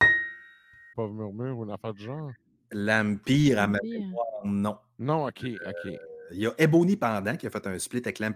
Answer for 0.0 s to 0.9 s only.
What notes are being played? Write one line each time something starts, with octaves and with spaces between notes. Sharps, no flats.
A#6